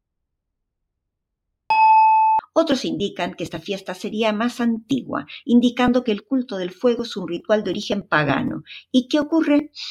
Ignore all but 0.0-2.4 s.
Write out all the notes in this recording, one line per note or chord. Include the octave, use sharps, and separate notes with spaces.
A5